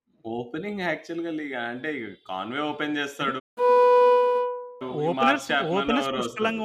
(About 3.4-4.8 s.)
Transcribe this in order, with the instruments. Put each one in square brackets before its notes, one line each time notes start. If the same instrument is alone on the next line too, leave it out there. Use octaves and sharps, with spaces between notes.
[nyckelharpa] B4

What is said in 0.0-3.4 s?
ఓపెనింగ్ యాక్చువల్గా లీగ్ అంటే కాన్వే ఓపెన్ చేస్తాడు.